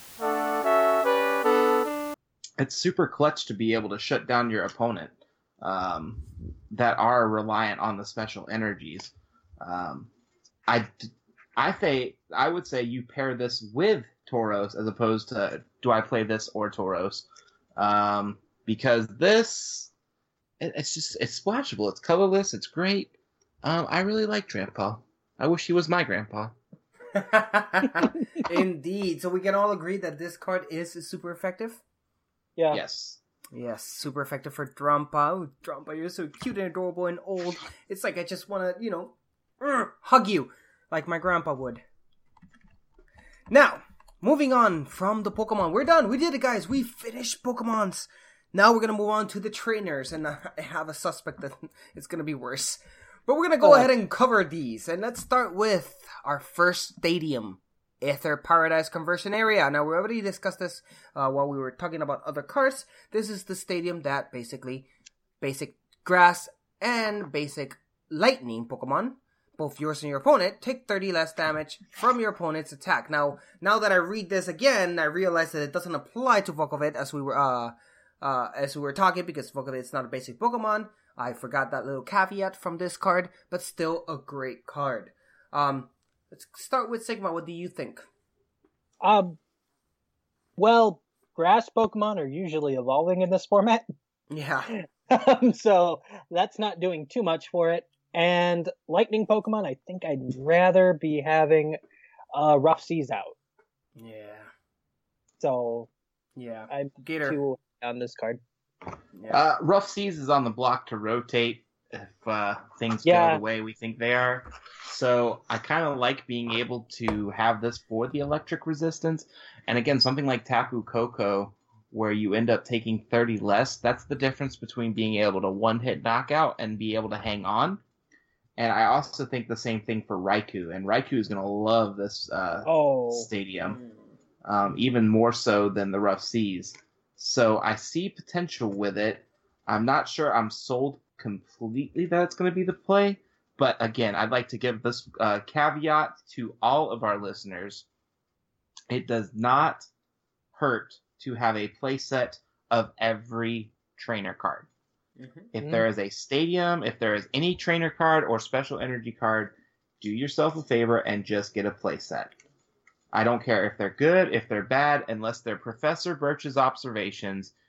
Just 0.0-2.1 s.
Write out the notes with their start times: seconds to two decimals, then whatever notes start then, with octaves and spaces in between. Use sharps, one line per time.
0.20 A3 D4 A4 D5 F#5
0.62 C#4 F#4 A4 E5
1.02 C#4 G4 B4 D5
1.43 B3 D4 A4
1.84 D4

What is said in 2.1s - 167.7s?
It's super clutch to be able to shut down your opponent um, that are reliant on the special energies. Um, I, I say I would say you pair this with Tauros as opposed to do I play this or Tauros, um, because this it, it's just it's splashable. It's colorless. It's great. Um, I really like Grandpa. I wish he was my grandpa. Indeed. So we can all agree that this card is super effective. Yeah. Yes. Yes, super effective for Drampa. Oh, Drampa, you're so cute and adorable and old. It's like I just want to, you know, hug you like my grandpa would. Now, moving on from the Pokemon. We're done. We did it, guys. We finished Pokemons. Now we're going to move on to the trainers, and I have a suspect that it's going to be worse. But we're going to go Oh. ahead and cover these. And let's start with our first stadium. Aether Paradise Conservation Area. Now, we already discussed this uh, while we were talking about other cards. This is the stadium that basically basic grass and basic lightning Pokemon, both yours and your opponent, take 30 less damage from your opponent's attack. Now, now that I read this again, I realize that it doesn't apply to Vikavolt as we were uh, uh, as we were talking because Vikavolt is not a basic Pokemon. I forgot that little caveat from this card, but still a great card. Um, let's start with Sigma. What do you think? Um, well, grass Pokemon are usually evolving in this format, Yeah. um, so that's not doing too much for it. And lightning Pokemon, I think I'd rather be having uh, rough seas out. Yeah. So Yeah. I'm Gator. too on this card. Uh, Rough Seas is on the block to rotate if uh, things Yeah. go the way we think they are. So I kind of like being able to have this for the electric resistance. And again, something like Tapu Koko, where you end up taking 30 less, that's the difference between being able to one hit knockout and be able to hang on. And I also think the same thing for Raikou. And Raikou is going to love this uh, Oh, stadium, um, even more so than the Rough Seas. So I see potential with it. I'm not sure I'm sold completely that it's going to be the play, but again, I'd like to give this uh, caveat to all of our listeners. It does not hurt to have a playset of every trainer card. If there is a stadium, if there is any trainer card or special energy card, do yourself a favor and just get a playset. I don't care if they're good, if they're bad, unless they're Professor Birch's observations,